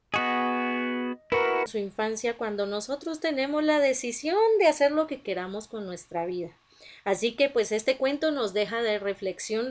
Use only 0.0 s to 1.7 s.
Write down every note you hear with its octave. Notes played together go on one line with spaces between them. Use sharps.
B3 F#4 G#4 D#5
E4 F#4 A#4 B4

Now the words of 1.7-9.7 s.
su infancia cuando nosotros tenemos la decisión de hacer lo que queramos con nuestra vida. Así que pues este cuento nos deja de reflexión